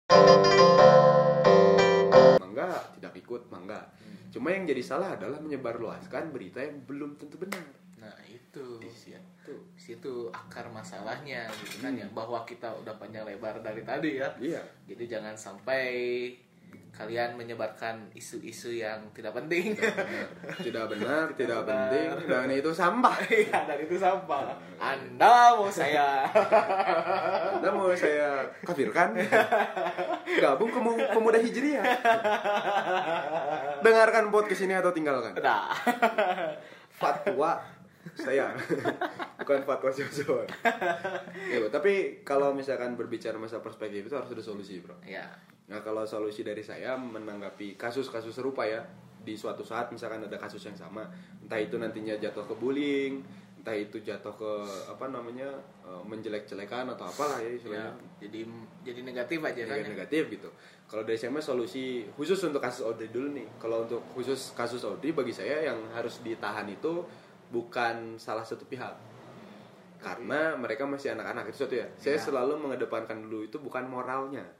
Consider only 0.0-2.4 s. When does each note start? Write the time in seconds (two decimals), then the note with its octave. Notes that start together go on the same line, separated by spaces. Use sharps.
0.10 G2 D3 F3 F4
0.27 F3 F4
0.44 F4
0.51 G4
0.58 F3 F4
0.78 D2 D3 F3
1.45 G2 F3
1.78 G3 G4
2.12 D2 C3 F3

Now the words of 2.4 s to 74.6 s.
mangga tidak ikut mangga. Cuma yang jadi salah adalah menyebarluaskan berita yang belum tentu benar. Nah itu Di situ. di situ akar masalahnya gitu kan ya bahwa kita udah panjang lebar dari tadi ya. Iya. Jadi jangan sampai kalian menyebarkan isu-isu yang tidak penting. Tidak benar, tidak benar. penting dan itu sampah. Iya, dan itu sampah. Anda mau saya Anda mau saya kafirkan? Gabung ke Mu- pemuda hijriah. Dengarkan podcast ini atau tinggalkan. Nah, Fatwa saya bukan fatwa Joshua. Ya, bro, tapi kalau misalkan berbicara masa perspektif itu harus ada solusi, Bro. ya. Nah, kalau solusi dari saya menanggapi kasus-kasus serupa ya, di suatu saat misalkan ada kasus yang sama, entah itu nantinya jatuh ke bullying, entah itu jatuh ke apa namanya eh, menjelek-jelekan atau apalah ya ya. Jadi jadi negatif aja kan. Negatif, negatif gitu. Kalau dari saya solusi khusus untuk kasus Audrey dulu nih. Kalau untuk khusus kasus Audrey bagi saya yang harus ditahan itu bukan salah satu pihak. Karena mereka masih anak-anak itu satu ya. Saya Ya. selalu mengedepankan dulu itu bukan moralnya